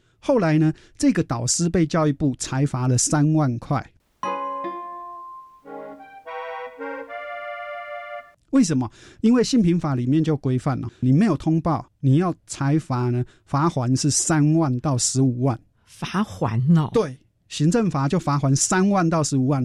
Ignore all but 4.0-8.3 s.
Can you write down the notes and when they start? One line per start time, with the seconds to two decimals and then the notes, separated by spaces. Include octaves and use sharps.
4.23 C#4 G#4 B4 C6
4.64 F4
5.65 D#3 G#3 C#4
6.00 G5
6.27 B4 E5 G5 A#5 C#6
6.79 C#4 A#4 C5
7.09 D5 F5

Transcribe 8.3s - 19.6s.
为什么？因为性平法里面就规范了，你没有通报，你要裁罚呢，罚还是三万到十五万。罚款哦？对。行政罚就罚还三万到十五万。